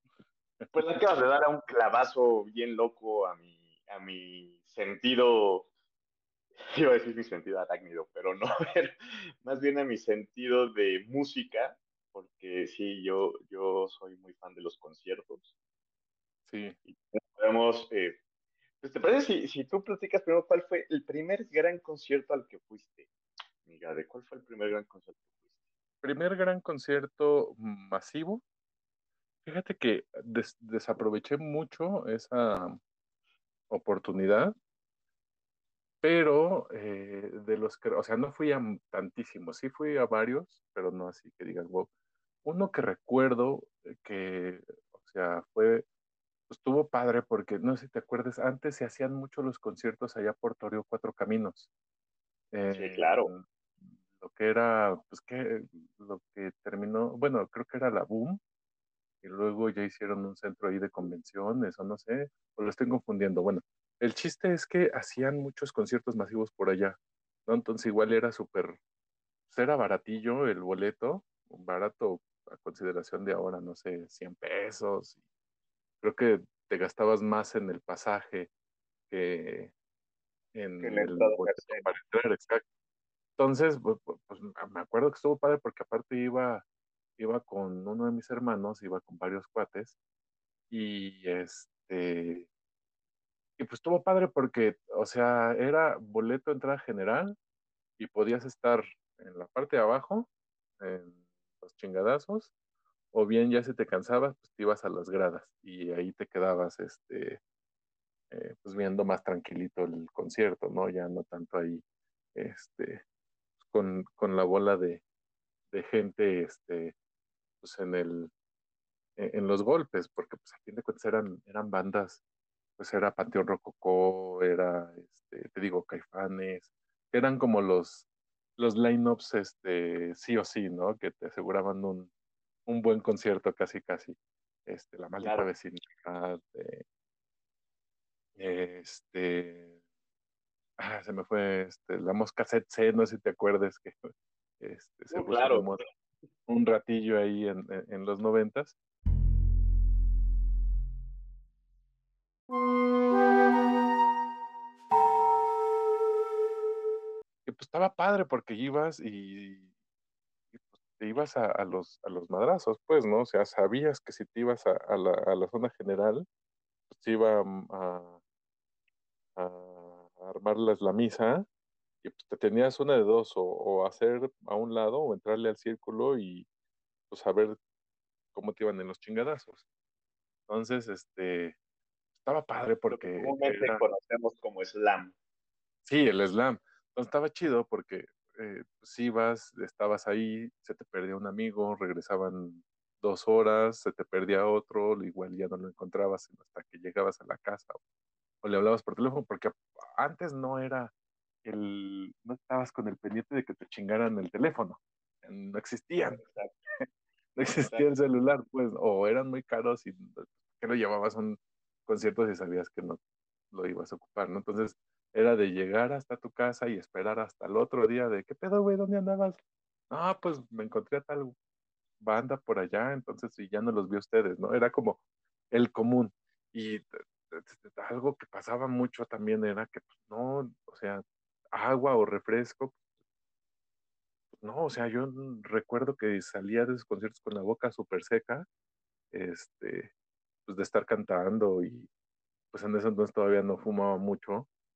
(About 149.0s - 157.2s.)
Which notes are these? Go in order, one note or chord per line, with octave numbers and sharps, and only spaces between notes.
F1 D#3
B3 C6
G4
A#5
A4 G5 A#5 B5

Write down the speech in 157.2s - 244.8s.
y pues estaba padre porque ibas y te ibas a, los, a los madrazos, pues, ¿no? O sea, sabías que si te ibas a, la, a la, zona general, pues te iba a, a, armarles la misa y pues te tenías una de dos, o, hacer a un lado o entrarle al círculo y pues saber cómo te iban en los chingadazos. Entonces, este, estaba padre porque... Comúnmente conocemos como slam. Sí, el slam. Entonces estaba chido porque eh, pues ibas, estabas ahí, se te perdía un amigo, regresaban dos horas, se te perdía otro, igual ya no lo encontrabas hasta que llegabas a la casa o, le hablabas por teléfono, porque antes no era el, no estabas con el pendiente de que te chingaran el teléfono, no existían, no existía el celular, pues, o eran muy caros y que lo llevabas un concierto si sabías que no lo ibas a ocupar, ¿no? Entonces, era de llegar hasta tu casa y esperar hasta el otro día de, ¿qué pedo, güey? ¿Dónde andabas? Ah, pues me encontré a tal banda por allá, entonces y ya no los vi ustedes, ¿no? Era como el común. Y algo que pasaba mucho también era que, pues, no, o sea, agua o refresco, pues, no, o sea, yo recuerdo que salía de esos conciertos con la boca súper seca, este, pues de estar cantando y pues en ese entonces todavía no fumaba mucho